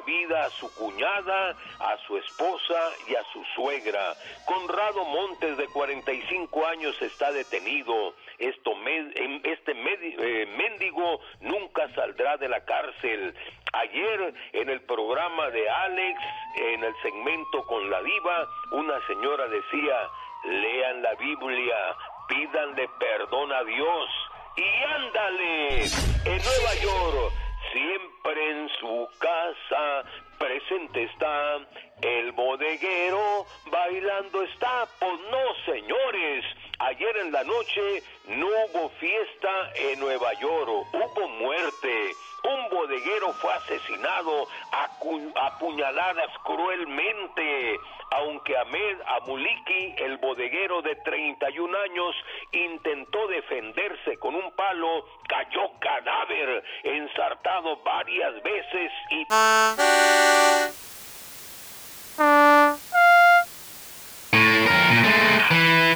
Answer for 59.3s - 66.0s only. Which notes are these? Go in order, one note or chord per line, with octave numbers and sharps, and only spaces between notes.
A3
D4 F#4 G4
D4
F5
A2
F2 A#4
A#2
G#3 A3
E3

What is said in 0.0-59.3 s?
vida a su cuñada, a su esposa y a su suegra. Conrado Montes, de 45 años, está detenido. Esto em- este eh, mendigo nunca saldrá de la cárcel. Ayer en el programa de Alex, en el segmento con la diva, una señora decía, lean la Biblia, pídanle perdón a Dios. Y ándale, en Nueva York, siempre en su casa, presente está el bodeguero, bailando está, pues no señores, ayer en la noche no hubo fiesta en Nueva York, hubo muerte, un bodeguero fue asesinado a, puñaladas cruelmente, aunque Ahmed Amuliki, el bodeguero de 31 años, intentó defenderse con un palo, cayó cadáver, ensartado varias veces y